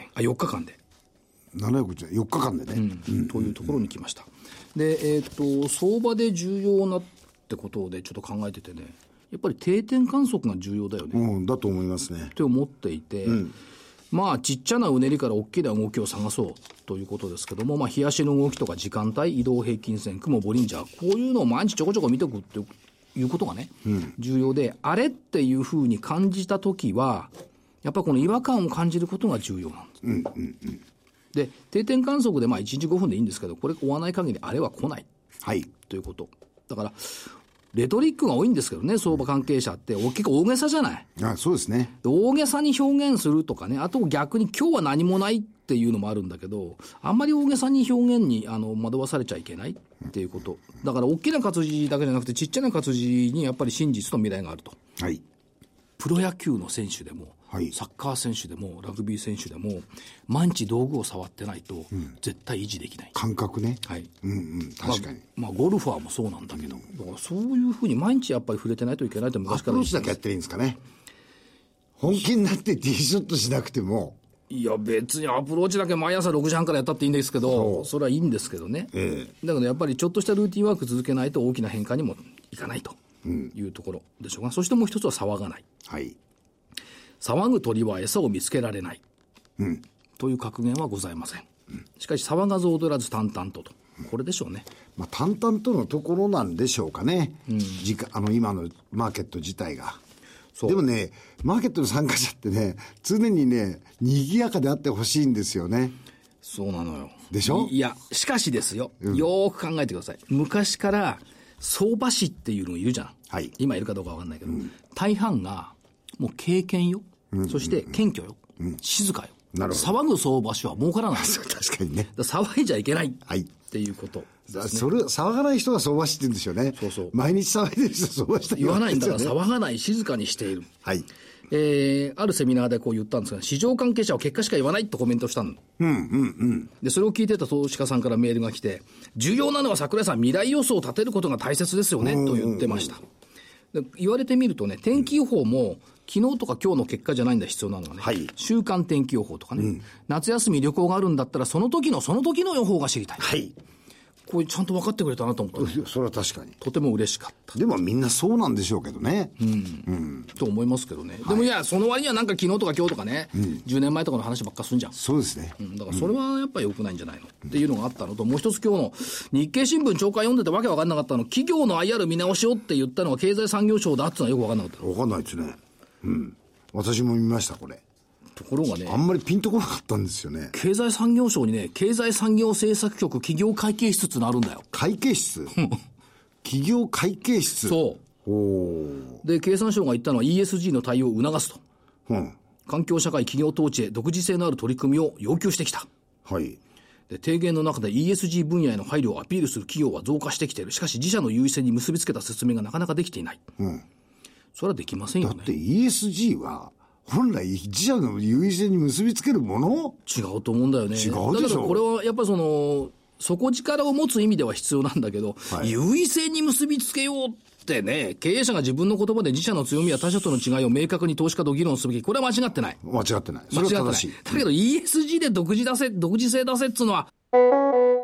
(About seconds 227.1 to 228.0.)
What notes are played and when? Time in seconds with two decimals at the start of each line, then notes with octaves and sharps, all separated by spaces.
227.33 B3
227.52 C#4
227.72 B3